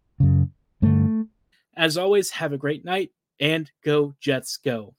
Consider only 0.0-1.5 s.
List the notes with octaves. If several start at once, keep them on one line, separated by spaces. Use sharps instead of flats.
F#2 C#3
G2 D3 A3